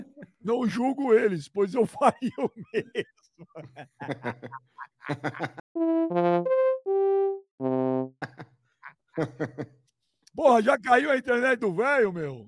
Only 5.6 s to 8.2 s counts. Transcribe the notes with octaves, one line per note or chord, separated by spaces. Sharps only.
E4
F3
C5
G4
C3